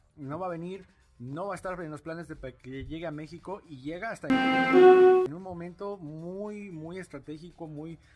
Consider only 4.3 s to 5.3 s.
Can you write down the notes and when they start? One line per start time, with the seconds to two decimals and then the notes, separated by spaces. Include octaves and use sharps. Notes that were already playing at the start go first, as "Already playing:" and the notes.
Already playing: C4
4.77 F#4